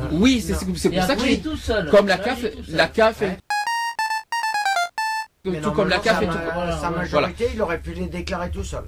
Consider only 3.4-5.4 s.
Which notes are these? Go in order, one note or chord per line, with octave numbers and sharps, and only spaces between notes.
G#5
A#5
A5
A5
A#5
A5
G#5
G5
F5
A5